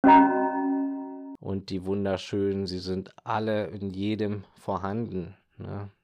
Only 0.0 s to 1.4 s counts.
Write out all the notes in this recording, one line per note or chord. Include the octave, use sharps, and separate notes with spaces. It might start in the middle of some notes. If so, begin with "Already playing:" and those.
C#4 F#4 D#5 A#5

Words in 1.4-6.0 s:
und die wunderschönen, sie sind alle in jedem vorhanden. Ne?